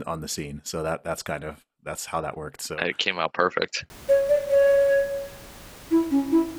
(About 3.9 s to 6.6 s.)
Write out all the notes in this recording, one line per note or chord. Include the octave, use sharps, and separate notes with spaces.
C#5
D5
C#5
E4
C#4
E4